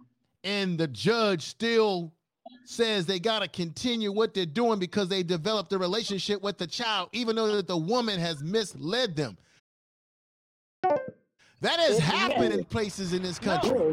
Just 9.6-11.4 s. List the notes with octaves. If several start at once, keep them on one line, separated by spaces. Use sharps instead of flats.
F#4
D4
C5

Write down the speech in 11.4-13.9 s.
That has It's happened in places in this country.